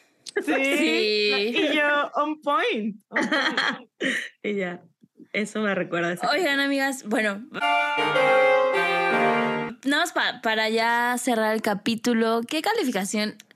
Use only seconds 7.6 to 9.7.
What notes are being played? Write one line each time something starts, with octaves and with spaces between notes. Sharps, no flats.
D4 F5
G#2 D3 D#3 A#4
C4 C#4 G#4 C5
F3 G4
D3 D#3 A#3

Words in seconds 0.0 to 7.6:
Sí. Sí. Y yo, on point. On point. Y ya, eso me recuerda a Oigan, amigas, bueno,